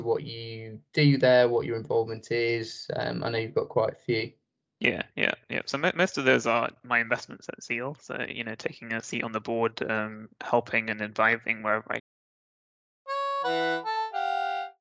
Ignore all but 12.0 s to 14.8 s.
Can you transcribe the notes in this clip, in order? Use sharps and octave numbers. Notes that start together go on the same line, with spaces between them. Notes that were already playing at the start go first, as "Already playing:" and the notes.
C#5
E3 B4 F#5
A4 A5
G4 F5 F#5